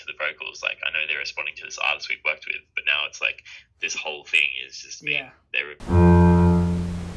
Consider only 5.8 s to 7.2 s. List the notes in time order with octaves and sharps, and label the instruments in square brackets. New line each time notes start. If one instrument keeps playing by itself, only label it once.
[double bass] F2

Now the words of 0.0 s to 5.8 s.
the vocals, like I know they're responding to this artist we've worked with, but now it's like this whole thing is just me. Yeah. They're